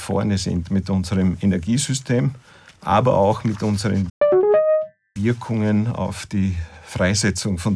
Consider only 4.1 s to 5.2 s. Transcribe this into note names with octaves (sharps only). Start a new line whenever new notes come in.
D5
F#4
G#4
D#5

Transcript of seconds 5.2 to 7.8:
Wirkungen auf die Freisetzung von